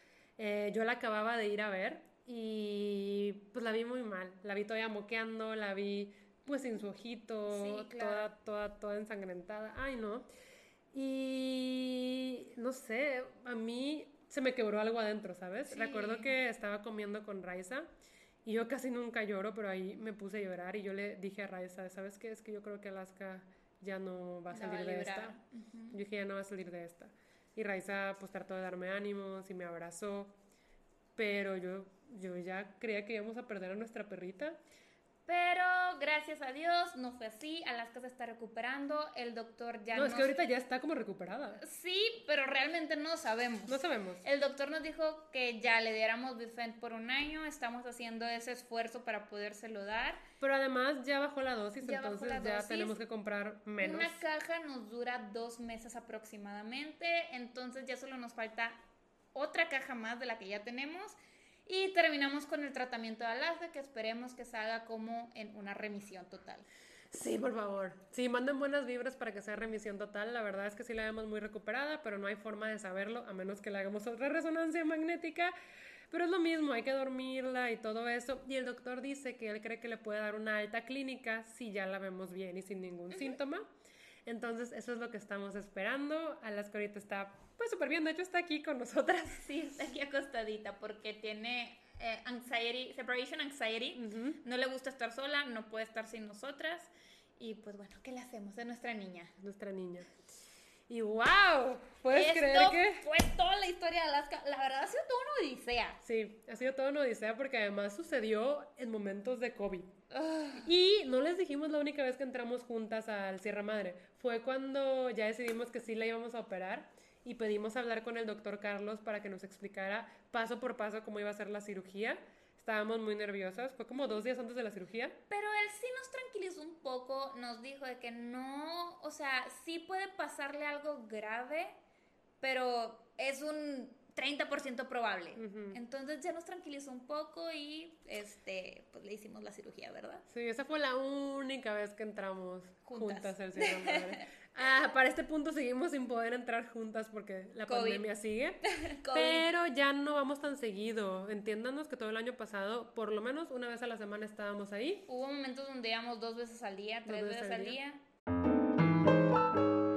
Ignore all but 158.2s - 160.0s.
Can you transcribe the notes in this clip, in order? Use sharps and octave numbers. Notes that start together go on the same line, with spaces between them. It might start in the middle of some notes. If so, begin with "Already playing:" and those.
F2
A3 B3 C4 D4 D#4 A4
G#2 E3 B4 C7
E3 G#3 D#4 C5 C#5
B4 A5 E6
G#2 G#4 C#5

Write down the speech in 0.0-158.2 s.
eh, yo la acababa de ir a ver y pues la vi muy mal. La vi todavía moqueando, la vi pues sin su ojito, Sí, claro. toda, toda, toda ensangrentada. Ay, no. Y no sé, a mí se me quebró algo adentro, ¿sabes? Sí. Recuerdo que estaba comiendo con Raiza y yo casi nunca lloro, pero ahí me puse a llorar y yo le dije a Raiza, ¿sabes qué? Es que yo creo que Alaska ya no va a va salir a de esta. Yo dije, ya no va a salir de esta. Y Raiza pues trató de darme ánimos y me abrazó, pero yo, yo ya creía que íbamos a perder a nuestra perrita. Pero gracias a Dios no fue así. Alaska se está recuperando. El doctor ya no. es que ahorita ya está como recuperada. Sí, pero realmente no sabemos. No sabemos. El doctor nos dijo que ya le diéramos Bifent por un año. Estamos haciendo ese esfuerzo para podérselo dar. Pero además ya bajó la dosis, entonces ya tenemos que comprar menos. Una caja nos dura dos meses aproximadamente. Entonces ya solo nos falta otra caja más de la que ya tenemos y terminamos con el tratamiento de Alaska, que esperemos que se haga como en una remisión total. Sí, por favor. Sí, manden buenas vibras para que sea remisión total. La verdad es que sí la vemos muy recuperada, pero no hay forma de saberlo a menos que le hagamos otra resonancia magnética. Pero es lo mismo, hay que dormirla y todo eso. Y el doctor dice que él cree que le puede dar una alta clínica si ya la vemos bien y sin ningún síntoma. Entonces, eso es lo que estamos esperando. Alaska ahorita está pues súper bien, de hecho está aquí con nosotras. Sí, está aquí acostadita porque tiene eh, anxiety, separation anxiety. No le gusta estar sola, no puede estar sin nosotras. Y pues bueno, ¿qué le hacemos? de nuestra niña. Nuestra niña. Y wow, ¿puedes creer que? fue toda la historia de Alaska. La verdad ha sido toda una odisea. Sí, ha sido toda una odisea porque además sucedió en momentos de COVID. Y no les dijimos la única vez que entramos juntas al Sierra Madre. Fue cuando ya decidimos que sí la íbamos a operar y pedimos hablar con el doctor Carlos para que nos explicara paso por paso cómo iba a ser la cirugía. Estábamos muy nerviosas, fue como dos días antes de la cirugía. Pero él sí nos tranquilizó un poco, nos dijo de que no, o sea, sí puede pasarle algo grave, pero es un 30% probable. Entonces ya nos tranquilizó un poco y este pues le hicimos la cirugía, ¿verdad? Sí, esa fue la única vez que entramos juntas, al Madre. ah, para este punto seguimos sin poder entrar juntas porque la pandemia sigue. pero ya no vamos tan seguido. Entiéndanos que todo el año pasado, por lo menos una vez a la semana estábamos ahí. Hubo momentos donde íbamos dos veces al día, tres veces, al día.